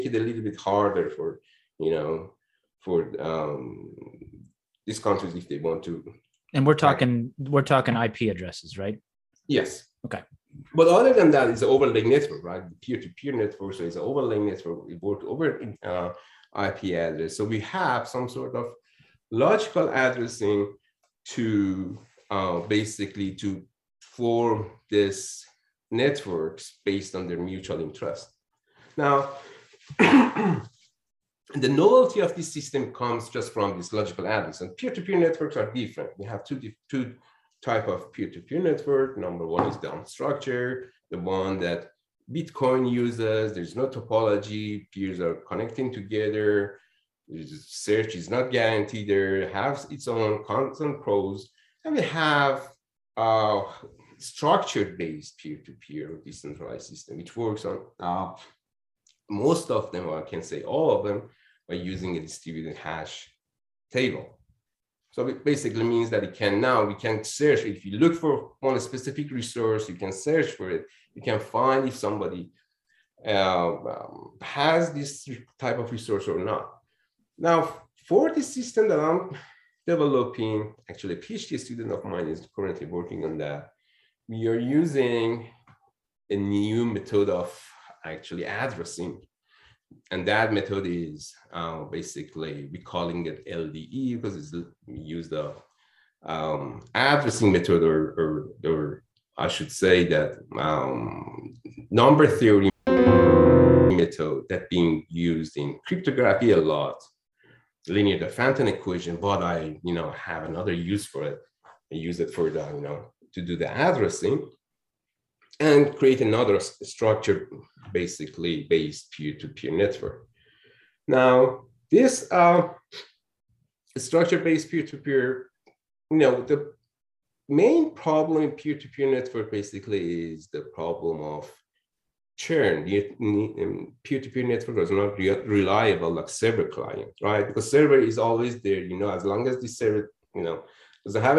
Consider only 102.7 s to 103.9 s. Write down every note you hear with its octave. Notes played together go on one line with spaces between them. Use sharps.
F#3 C4
B3
F2 C4
B3
D#3 C4
C3
F#3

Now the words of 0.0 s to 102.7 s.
it a little bit harder for, you know, for um, these countries if they want to. And we're talking, we're talking IP addresses, right? Yes. Okay. But other than that, it's an overlay network, right? Peer-to-peer network, so it's an overlay network. We work over uh, IP address. So we have some sort of logical addressing to uh, basically to form this networks based on their mutual interest. Now, the novelty of this system comes just from this logical address and peer-to-peer networks are different. We have two, two type of peer-to-peer network. Number one is the unstructured, the one that Bitcoin uses. There's no topology. Peers are connecting together. Search is not guaranteed. There has its own cons and pros. And we have a structured-based peer-to-peer decentralized system, which works on uh, most of them, or I can say all of them, by using a distributed hash table. So it basically means that it can now, we can search, if you look for one specific resource, you can search for it. You can find if somebody uh, um, has this type of resource or not. Now, for the system that I'm developing, actually a PhD student of mine is currently working on that. We are using a new method of actually addressing and that method is uh, basically we calling it LDE because it's we use the um, addressing method or, or, or I should say that um, number theory